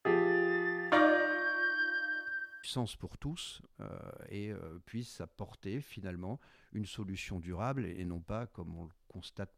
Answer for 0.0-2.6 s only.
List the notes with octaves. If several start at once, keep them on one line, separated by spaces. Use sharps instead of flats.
F3 G4 G#4 A6
D#4 F4 D5 C#6 G6 A#6